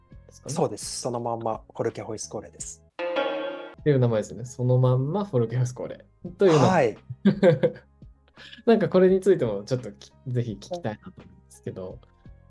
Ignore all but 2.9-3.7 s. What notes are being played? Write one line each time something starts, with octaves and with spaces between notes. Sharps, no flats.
F3
D#3 C#4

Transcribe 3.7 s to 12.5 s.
っていう名前ですね。そのまんまフォルケホイスコーレという。はい。なんかこれについてもちょっときぜひ聞きたいなと思うんですけど。